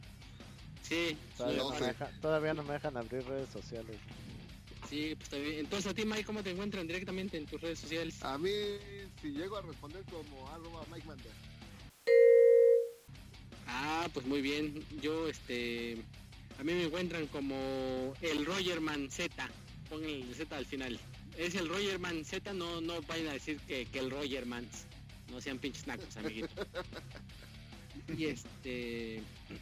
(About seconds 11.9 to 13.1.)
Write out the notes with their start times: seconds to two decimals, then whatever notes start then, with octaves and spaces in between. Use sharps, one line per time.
12.07 A#4 C5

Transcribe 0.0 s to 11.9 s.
Sí. Todavía, no, me dejan, todavía no me dejan abrir redes sociales. Sí, pues está bien. Entonces, a ti, Mike, ¿cómo te encuentran directamente en tus redes sociales? A mí, si llego a responder como arroba Mike Mander.